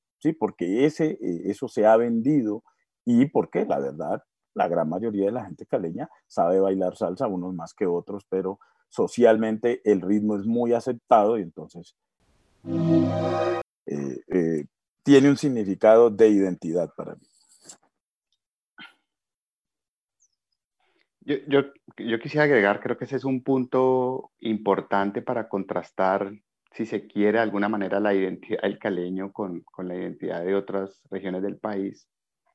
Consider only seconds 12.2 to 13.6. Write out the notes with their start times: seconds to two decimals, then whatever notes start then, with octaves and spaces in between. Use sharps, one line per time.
12.62 G#2 E3 C4 E4 D#5
12.99 F4 B4 C#5 D#5 G5 D#6